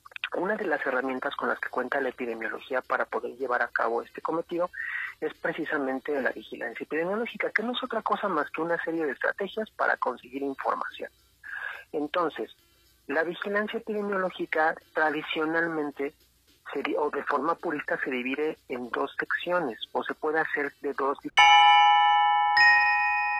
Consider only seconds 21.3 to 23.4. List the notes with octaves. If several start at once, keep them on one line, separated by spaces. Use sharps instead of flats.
G#5 B5 E6 A6 C#7 F#7
A#6 D#7